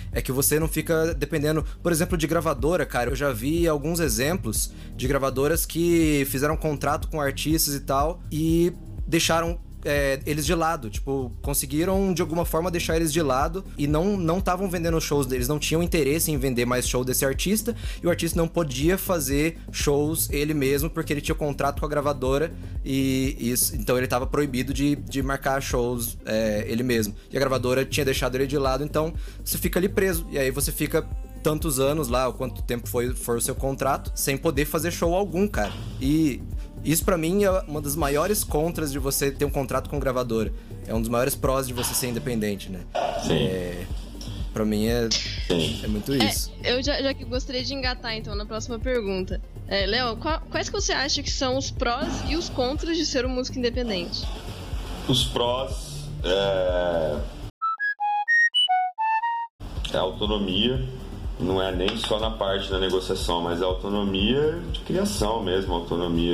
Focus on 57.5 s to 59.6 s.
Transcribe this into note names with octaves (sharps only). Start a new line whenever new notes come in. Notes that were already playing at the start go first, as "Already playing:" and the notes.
E6
G#6
G#5
A#6
F#7
F#5
A5
A#5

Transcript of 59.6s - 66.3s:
é a autonomia, não é nem só na parte da negociação, mas a autonomia de criação mesmo, autonomia